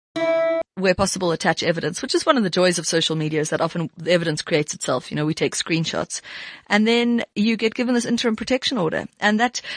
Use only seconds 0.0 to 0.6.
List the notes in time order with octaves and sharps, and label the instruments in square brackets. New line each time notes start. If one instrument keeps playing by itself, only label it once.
[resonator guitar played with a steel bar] E4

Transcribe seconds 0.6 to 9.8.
where possible attach evidence, which is one of the joys of social media is that often the evidence creates itself. You know, we take screenshots and then you get given this interim protection order and that